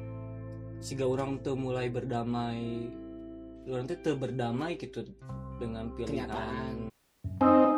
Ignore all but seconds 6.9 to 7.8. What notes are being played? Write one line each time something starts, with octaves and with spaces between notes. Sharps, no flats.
F#2
C4 D#4 G#5 D#6 E6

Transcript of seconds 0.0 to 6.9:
siga orang tuh mulai berdamai orang tuh berdamai gitu dengan pilihan Kenyataan.